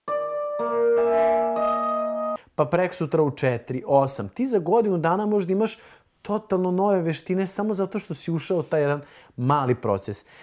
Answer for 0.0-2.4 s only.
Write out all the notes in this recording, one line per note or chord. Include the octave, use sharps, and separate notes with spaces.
D5
A#3
E5 G#5
D#5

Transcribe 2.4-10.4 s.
Pa prek sutra u četiri, osam. Ti za godinu dana možda imaš totalno nove veštine samo zato što si ušao taj jedan mali proces.